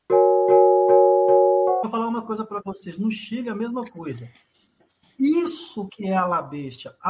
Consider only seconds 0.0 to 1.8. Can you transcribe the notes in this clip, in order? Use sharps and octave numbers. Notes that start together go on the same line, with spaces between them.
F#4 A#4 C#5 G#5
F#4 A#4 C#5 G#5
F#4 A#4 C#5 G#5
F#4 A#4 C#5 G#5
C5 F#5 C#6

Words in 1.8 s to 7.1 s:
eu falar uma coisa para vocês. No Chile, a mesma coisa. Isso que é a La Bestia. A